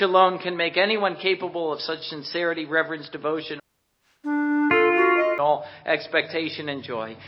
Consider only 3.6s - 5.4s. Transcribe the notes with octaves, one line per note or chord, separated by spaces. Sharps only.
D4
F4 A4
F#4
D#5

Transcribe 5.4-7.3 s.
all expectation and joy.